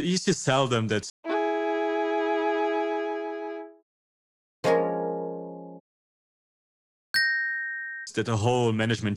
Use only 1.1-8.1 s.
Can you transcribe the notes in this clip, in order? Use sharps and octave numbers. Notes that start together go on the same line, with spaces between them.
E4 G#4
F3 G#3 A#3 C#4 G#4 A#4
G6 A#6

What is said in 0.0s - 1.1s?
you see seldom that